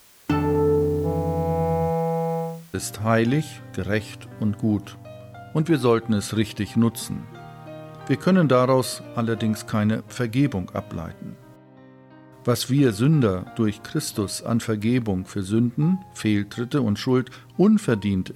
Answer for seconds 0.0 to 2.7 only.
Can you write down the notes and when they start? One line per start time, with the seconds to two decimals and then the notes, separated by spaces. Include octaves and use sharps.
0.30 F2 D#3 D4 A4
1.02 E3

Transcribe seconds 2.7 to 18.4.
ist heilig, gerecht und gut, und wir sollten es richtig nutzen. Wir können daraus allerdings keine Vergebung ableiten. Was wir Sünder durch Christus an Vergebung für Sünden, Fehltritte und Schuld unverdient